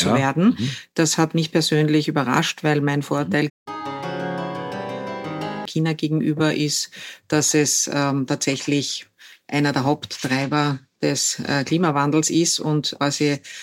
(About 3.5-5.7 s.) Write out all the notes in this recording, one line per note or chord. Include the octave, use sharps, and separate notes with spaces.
D#4 G#4
C#3
F3 F#4
A#3
E4
B2
G3
C4
E4
D#3
G#3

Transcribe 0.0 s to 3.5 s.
zu werden. Mhm. Das hat mich persönlich überrascht, weil mein Vorteil mhm.